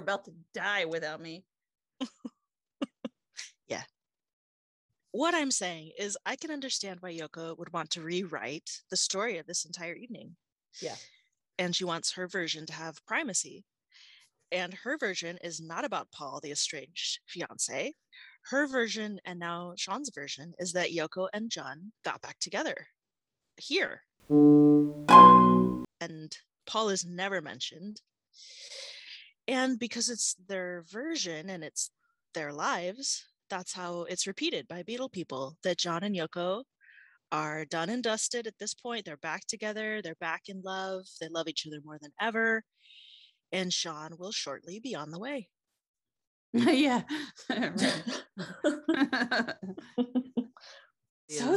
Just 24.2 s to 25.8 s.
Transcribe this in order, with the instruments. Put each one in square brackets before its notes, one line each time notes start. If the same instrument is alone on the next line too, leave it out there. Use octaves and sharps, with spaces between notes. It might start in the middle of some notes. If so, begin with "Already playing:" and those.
[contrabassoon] D3
[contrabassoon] B1 [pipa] B4 G#5 C6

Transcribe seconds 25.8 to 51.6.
And Paul is never mentioned. And because it's their version and it's their lives, that's how it's repeated by Beatle people that John and Yoko are done and dusted at this point. They're back together, they're back in love, they love each other more than ever. And Sean will shortly be on the way. yeah. So